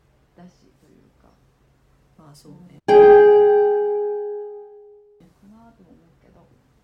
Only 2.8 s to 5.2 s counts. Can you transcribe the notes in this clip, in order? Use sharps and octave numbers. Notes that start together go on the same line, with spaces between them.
G#4 G5